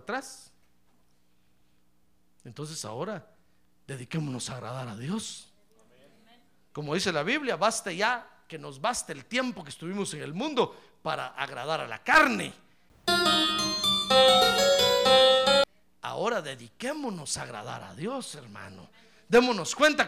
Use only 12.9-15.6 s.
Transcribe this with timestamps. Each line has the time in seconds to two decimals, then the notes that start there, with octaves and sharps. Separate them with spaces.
13.08 F4
13.26 D#4
13.59 C6
13.84 D6
14.10 C4
14.28 F#5
14.42 A#4
14.58 C#5
14.79 B4
15.05 C4
15.47 C#4